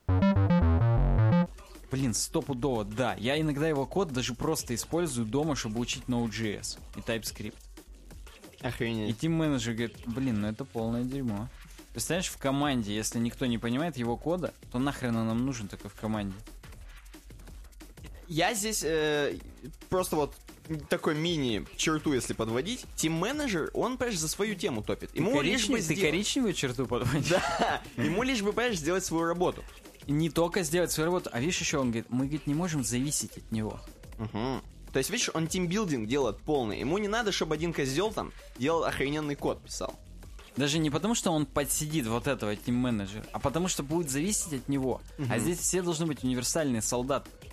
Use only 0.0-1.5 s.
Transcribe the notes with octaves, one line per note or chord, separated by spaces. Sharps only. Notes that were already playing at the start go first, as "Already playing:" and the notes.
F#2
G3
G2
F3
E2
A#2
F#1
A2
F3